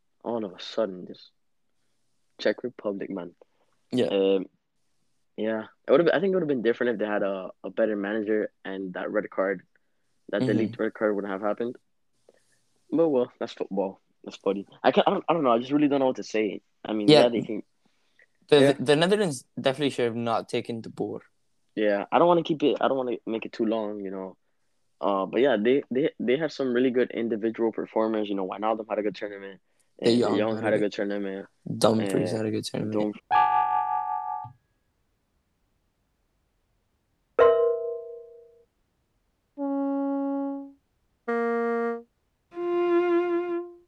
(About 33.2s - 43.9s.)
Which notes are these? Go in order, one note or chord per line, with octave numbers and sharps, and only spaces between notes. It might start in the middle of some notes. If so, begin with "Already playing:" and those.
F#5 G#5 A5 D6
A#4 B4 E5 C6
C#4
A#3
F4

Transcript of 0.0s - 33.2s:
all of a sudden, just Czech Republic, man. Yeah. Um, yeah. It would have. I think it would have been different if they had a, a better manager and that red card, that Mhm. delete red card wouldn't have happened. But well, that's football. That's funny. I can I don't, I don't know. I just really don't know what to say. I mean, Yeah. yeah, they can. The, Yeah. the Netherlands definitely should have not taken the board. Yeah, I don't want to keep it. I don't want to make it too long, you know. Uh, but yeah, they they they have some really good individual performers. You know, Wijnaldum had a good tournament. De and Jong Young had a good- good tournament. Dumfries Uh, had a good tournament.